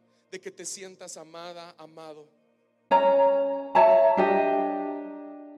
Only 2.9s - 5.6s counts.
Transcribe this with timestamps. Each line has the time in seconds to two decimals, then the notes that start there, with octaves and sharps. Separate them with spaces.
2.91 C#4 C#5 A#5
3.75 C#5 E5 A5 A#5
4.17 D4 G4 D#5